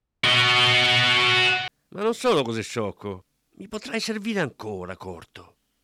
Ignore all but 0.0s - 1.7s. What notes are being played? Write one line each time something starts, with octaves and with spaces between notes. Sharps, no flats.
F#4 D#5